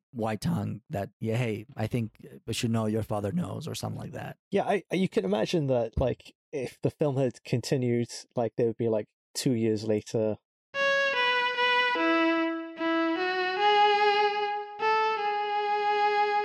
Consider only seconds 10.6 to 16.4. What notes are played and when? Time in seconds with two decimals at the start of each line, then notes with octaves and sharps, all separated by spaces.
10.75 C#5
11.16 B4
11.57 B4
11.98 E4
12.78 E4
13.18 F#4
13.59 G#4
14.81 A4
15.21 G#4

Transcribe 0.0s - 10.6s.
Wai Tung that, yeah, hey, I think we should know your father knows, or something like that. Yeah, I, you can imagine that, like, if the film had continued, like, there would be like two years later.